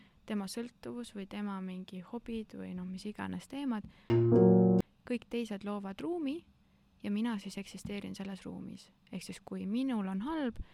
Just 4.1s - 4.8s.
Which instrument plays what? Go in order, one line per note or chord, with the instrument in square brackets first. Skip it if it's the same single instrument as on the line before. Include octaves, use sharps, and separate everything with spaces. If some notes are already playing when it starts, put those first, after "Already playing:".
Already playing: [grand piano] A#2
F#3 A#3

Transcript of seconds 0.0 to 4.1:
tema sõltuvus või tema mingi hobid või noh, mis iganes teemad,